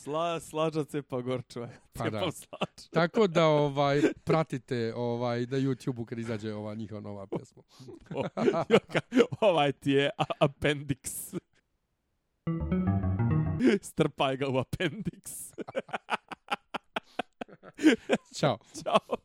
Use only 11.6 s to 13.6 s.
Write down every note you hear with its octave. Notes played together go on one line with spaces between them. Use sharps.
E3
D2
F#3
G2
F#2
A#2
D#3
F#2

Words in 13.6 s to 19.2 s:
Strpaj ga u appendix. Ćao. Ćao.